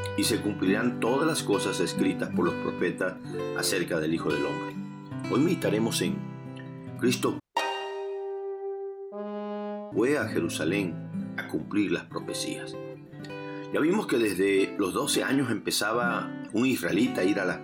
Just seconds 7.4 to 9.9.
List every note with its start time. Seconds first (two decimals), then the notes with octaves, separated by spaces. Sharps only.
7.57 G4 D#5 G5 A#5
9.13 G#3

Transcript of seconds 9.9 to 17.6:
fue a Jerusalén a cumplir las profecías. Ya vimos que desde los 12 años empezaba un israelita a ir a las